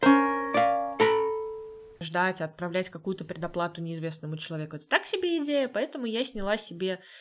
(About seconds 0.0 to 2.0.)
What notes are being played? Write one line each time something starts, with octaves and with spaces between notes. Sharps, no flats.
C#4 A#4 C5
D5 F5
A4 A#5 B5